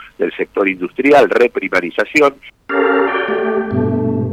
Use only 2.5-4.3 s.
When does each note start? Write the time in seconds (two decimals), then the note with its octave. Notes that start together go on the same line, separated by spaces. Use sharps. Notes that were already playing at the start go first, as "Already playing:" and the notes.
2.69 C#4 G4 A4 A#4 F5
3.07 F#4 D5 G5
3.28 A3 G4
3.71 G2 B2 A3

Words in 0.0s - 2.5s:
del sector industrial, reprimarización,